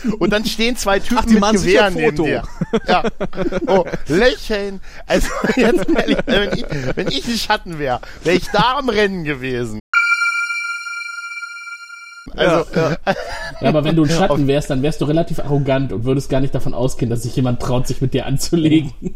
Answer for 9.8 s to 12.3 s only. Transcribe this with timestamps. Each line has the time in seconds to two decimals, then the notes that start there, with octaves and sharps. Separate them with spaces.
9.93 F6 D7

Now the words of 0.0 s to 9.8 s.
Und dann stehen zwei Typen Ach, mit Gewehren neben dir. Ja. Oh, lächeln. Also jetzt ehrlich, wenn ich, wenn ich ein Schatten wäre, wäre ich da am Rennen gewesen.